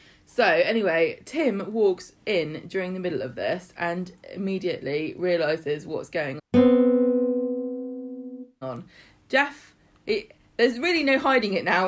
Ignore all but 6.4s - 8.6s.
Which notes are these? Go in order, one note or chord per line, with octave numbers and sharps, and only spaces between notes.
B3 C4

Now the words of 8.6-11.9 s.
on. Geoff, it, there's really no hiding it now.